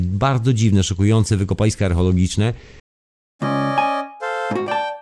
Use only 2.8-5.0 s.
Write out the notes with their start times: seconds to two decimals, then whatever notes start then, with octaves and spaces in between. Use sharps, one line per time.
3.42 C#2 C#4 D5 D#5
3.78 G#5
4.22 A4 C5 F5
4.51 G#2 F#4
4.68 D5 G5 A5